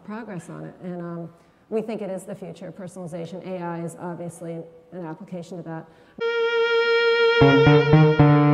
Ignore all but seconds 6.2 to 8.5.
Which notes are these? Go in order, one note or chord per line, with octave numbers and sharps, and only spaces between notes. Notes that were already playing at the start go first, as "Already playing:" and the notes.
Already playing: A#4
C#3
D3
D#3
D3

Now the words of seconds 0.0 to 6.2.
progress on it. And um, we think it is the future of personalization. AI is obviously an application to that. I